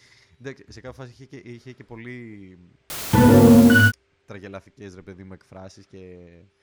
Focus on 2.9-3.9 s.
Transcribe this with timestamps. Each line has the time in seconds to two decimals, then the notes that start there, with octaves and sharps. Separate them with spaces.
3.13 G#2 B3 B4 A5
3.28 D2 A#3 C#4
3.70 F#6